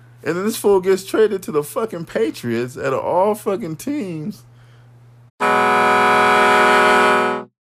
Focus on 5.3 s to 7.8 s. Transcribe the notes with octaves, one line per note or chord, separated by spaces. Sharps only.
B2 F#3 G#3